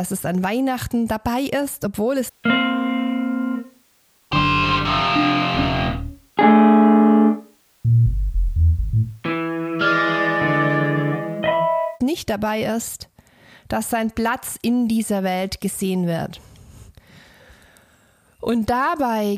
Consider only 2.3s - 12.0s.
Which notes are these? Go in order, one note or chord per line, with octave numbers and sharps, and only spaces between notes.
A#3 C4
F#1 F#2 D3 G3 C5
C3 F3
D4
D#1 G2 C#4
A3 D4 G#4
A#2
G1
F1
E2
G#1
A2
E3
G#3 D5 F6
D3
D#5 E5 B5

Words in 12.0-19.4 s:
nicht dabei ist, dass sein Platz in dieser Welt gesehen wird. Und dabei